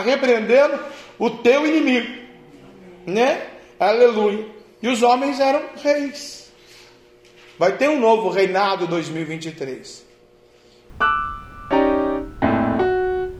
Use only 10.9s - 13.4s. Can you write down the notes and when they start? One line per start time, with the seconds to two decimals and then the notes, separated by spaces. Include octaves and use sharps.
11.00 D6 E6 F#6
11.71 C#4 D#4 G4 D5 A#5
12.42 A#1 F2 A2
12.79 F#4